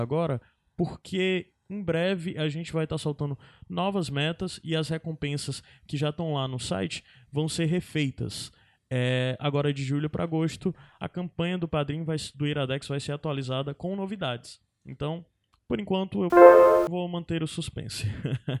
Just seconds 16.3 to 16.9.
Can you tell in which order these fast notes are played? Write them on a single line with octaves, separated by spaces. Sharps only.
F4 C5 A4 D#5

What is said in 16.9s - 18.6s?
vou manter o suspense.